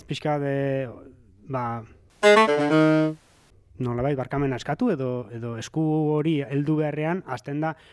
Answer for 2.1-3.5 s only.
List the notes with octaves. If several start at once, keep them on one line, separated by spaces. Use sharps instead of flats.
G#3
A3
D3
D3
D#3